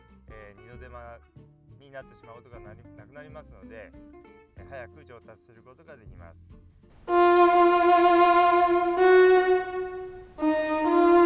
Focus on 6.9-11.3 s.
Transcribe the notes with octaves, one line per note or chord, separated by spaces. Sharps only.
F4
F4
F#4
D#4
F4